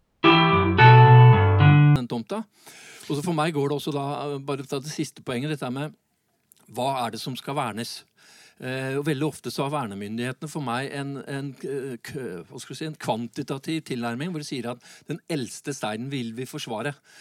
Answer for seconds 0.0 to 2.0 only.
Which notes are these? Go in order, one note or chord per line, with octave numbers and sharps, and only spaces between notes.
E3 E4 G4
F#2
B2 F#4 A4
B2
G2
D3